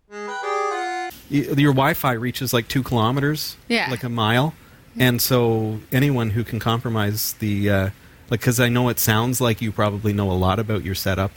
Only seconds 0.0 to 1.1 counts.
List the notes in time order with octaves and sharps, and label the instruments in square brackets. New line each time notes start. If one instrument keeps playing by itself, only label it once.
[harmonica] G#3
B4 G5
G4 G#4 D5
F4 F#5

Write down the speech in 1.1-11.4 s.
your Wi-Fi reaches like two kilometers, Yeah. like a mile, and so anyone who can compromise the, uh, like, because I know it sounds like you probably know a lot about your setup